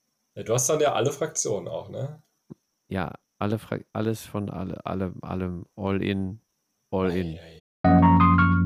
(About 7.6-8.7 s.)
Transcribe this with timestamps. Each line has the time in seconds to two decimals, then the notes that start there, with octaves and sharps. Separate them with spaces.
7.84 F#2 F3 A#3 D#5 F#5
8.02 A#5 C#6
8.20 C6 D#6
8.38 C#6 F6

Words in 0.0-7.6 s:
Ja, du hast dann ja alle Fraktionen auch, ne? Ja, alle alles von alle, allem, allem, all in, all in.